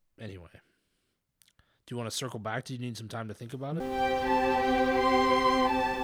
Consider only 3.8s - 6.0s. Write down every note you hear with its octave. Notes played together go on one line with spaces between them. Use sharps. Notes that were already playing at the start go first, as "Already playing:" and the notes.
Already playing: C4 G4
G5
A5
G5
C6
A5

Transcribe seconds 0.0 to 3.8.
anyway, do you want to circle back? Do you need some time to think about it?